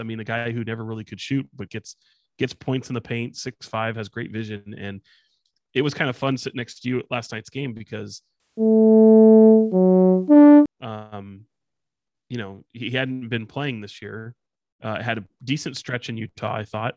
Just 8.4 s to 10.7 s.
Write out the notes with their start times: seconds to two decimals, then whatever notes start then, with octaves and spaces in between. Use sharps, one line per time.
8.60 A3
9.73 F#3
10.30 D4